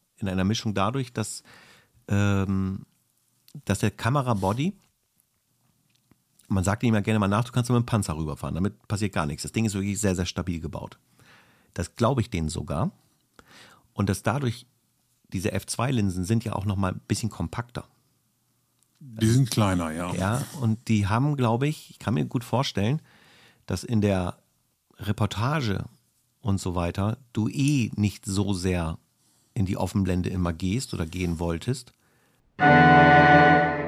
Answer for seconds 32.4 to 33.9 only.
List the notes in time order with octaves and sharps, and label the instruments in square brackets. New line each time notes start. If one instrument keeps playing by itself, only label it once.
[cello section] E2 D3 [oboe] F#5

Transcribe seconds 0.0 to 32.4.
in einer Mischung dadurch, dass, ähm, dass der Kamerabody, man sagt ihm ja gerne mal nach, du kannst mit dem Panzer rüberfahren, damit passiert gar nichts. Das Ding ist wirklich sehr, sehr stabil gebaut. Das glaube ich denen sogar. Und dass dadurch diese F2-Linsen sind ja auch noch mal ein bisschen kompakter. Die sind kleiner, ja. Ja, und die haben, glaube ich, ich kann mir gut vorstellen, dass in der Reportage und so weiter du eh nicht so sehr in die Offenblende immer gehst oder gehen wolltest,